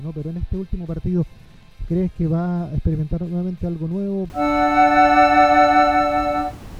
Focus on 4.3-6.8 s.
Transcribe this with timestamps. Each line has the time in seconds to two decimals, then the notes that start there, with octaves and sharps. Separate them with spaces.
4.35 D4 D5 F#5 E6